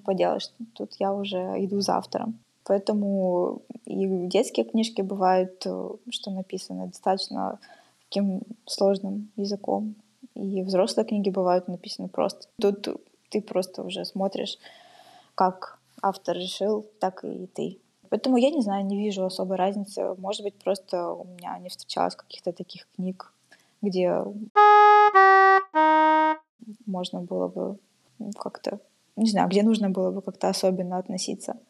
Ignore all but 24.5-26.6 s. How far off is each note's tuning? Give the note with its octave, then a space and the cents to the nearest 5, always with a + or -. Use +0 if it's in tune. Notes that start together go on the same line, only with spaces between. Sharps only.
G#4 +10
G4 -30
D#4 +5